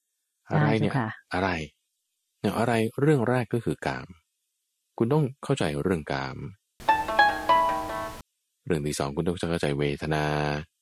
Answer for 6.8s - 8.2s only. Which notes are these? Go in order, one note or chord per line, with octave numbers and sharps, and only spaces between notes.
D#3 A5
A3
G#5
D#3
A3 B5
D#3
A3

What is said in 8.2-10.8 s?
เรื่องที่สองคุณต้องเข้าใจเวทนา